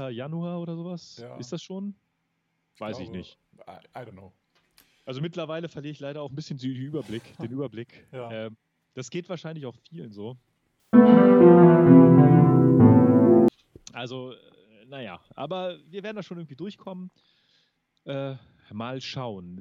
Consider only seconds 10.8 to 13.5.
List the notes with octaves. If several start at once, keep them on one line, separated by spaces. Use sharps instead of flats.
A3 B3
F3
G3
F3 F4
F3
E3
C3 E3
D3
E3
A2 B3
F4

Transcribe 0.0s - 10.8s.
Januar oder sowas. Ja. Ist das schon? Weiß ich, glaube, ich nicht. I, I, don't know. Also mittlerweile verliere ich leider auch ein bisschen den Überblick. Den Überblick. ja. ähm, das geht wahrscheinlich auch vielen so.